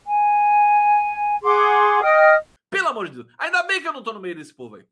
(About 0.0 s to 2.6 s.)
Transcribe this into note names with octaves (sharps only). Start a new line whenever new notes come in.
G#5
G#4 F#5 C6 D6
D#5 G5 D#6 F6